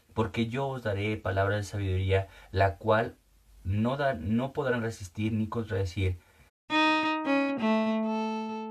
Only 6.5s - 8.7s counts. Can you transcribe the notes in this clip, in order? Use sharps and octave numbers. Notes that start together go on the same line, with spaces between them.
D#4
C#4
A3
A4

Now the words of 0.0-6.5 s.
porque yo os daré palabra de sabiduría, la cual no, no podrán resistir ni contradecir